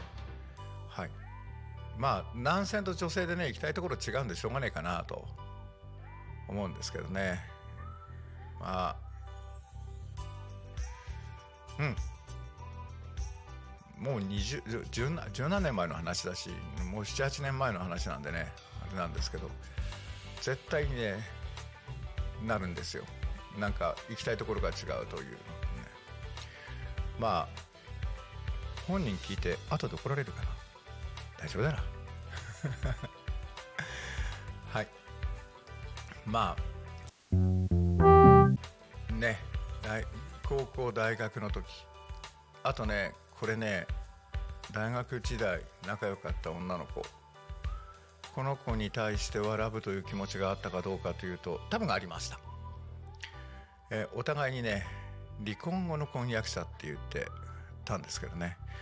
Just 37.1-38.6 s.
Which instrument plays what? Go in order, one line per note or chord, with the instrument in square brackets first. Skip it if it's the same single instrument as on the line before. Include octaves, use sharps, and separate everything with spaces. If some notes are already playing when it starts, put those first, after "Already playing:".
[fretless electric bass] F#2
F2
[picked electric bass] E2 [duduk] G4
[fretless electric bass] C3 G3 C4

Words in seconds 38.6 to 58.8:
あね高校大学の時。あとねこれね大学時代仲良かった女の子。この子に対してはラブという気持ちがあったかどうかというと多分ありました、えお互いにね離婚後の婚約者って言ってたんですけどね。